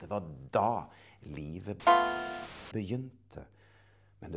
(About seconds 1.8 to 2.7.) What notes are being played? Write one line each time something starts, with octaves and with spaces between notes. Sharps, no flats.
A3 B3 F4